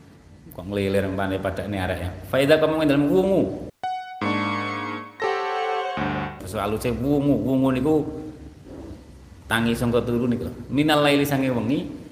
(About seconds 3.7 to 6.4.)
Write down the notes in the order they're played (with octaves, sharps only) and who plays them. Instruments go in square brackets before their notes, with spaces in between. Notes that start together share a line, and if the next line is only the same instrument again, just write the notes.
[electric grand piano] F#5
[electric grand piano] G#2 A#3 D4 [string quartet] C#6
[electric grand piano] G4 A4 A#6 [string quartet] C5 C#5 F#5
[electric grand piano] D2 G2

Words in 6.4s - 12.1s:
Basa aluse wungu. Wungu niku tangi sangka turu niku minal laili sange wengi